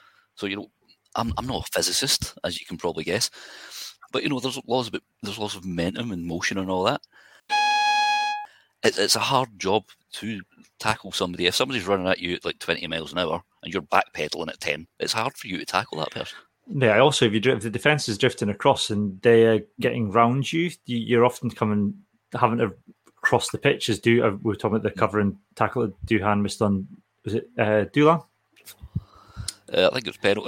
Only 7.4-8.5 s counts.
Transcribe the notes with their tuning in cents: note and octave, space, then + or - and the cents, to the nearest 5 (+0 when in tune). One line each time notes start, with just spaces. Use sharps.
G#5 +5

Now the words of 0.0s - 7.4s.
So you know, I'm I'm not a physicist, as you can probably guess, but you know there's lots of there's lots of momentum and motion and all that